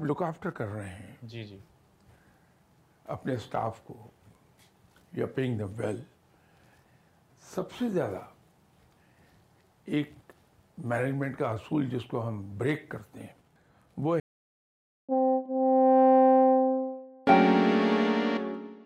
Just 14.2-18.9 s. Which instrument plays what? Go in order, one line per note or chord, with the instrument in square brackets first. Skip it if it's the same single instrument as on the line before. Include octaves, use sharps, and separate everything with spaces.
[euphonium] C4
C4
[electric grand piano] F#3 C#4 [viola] A3 G#4 [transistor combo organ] A#3 D4 [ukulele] A#4 G5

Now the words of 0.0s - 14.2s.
لک آفٹر کر رہے ہیں جی جی۔ اپنے اسٹاف کو یا پیئنگ دا ویل سب سے زیادہ ایک مینجمنٹ کا اصول جس کو ہم بریک کرتے ہیں وہ